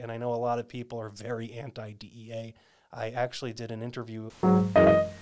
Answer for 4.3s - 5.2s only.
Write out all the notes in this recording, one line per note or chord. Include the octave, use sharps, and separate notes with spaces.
G#2 F#3
F#2 E3 G#3 D#5
D#5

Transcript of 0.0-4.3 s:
And I know a lot of people are very anti-DEA. I actually did an interview